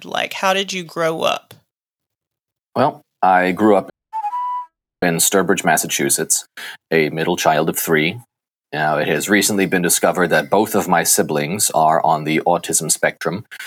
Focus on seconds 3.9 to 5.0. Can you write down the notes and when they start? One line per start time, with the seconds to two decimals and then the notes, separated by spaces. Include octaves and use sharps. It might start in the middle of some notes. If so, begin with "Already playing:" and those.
4.13 A5
4.22 G#5
4.32 B5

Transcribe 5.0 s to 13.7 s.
in Sturbridge, Massachusetts, a middle child of three. Now, it has recently been discovered that both of my siblings are on the autism spectrum.